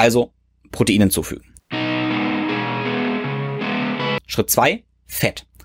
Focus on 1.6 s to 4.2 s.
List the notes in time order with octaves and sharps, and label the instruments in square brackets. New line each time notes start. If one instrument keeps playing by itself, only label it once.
[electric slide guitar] B2 D#4
G#3 B3
B2 G#4
G#3 B3
C#3
G#3 B3
C#3 B4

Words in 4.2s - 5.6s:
Schritt zwei Fett.